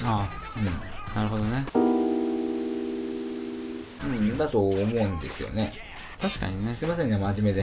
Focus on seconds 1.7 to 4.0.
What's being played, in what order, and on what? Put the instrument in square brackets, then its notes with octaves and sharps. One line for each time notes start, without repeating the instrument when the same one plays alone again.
[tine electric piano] B3 D#4 E4 G4 G#4 A#4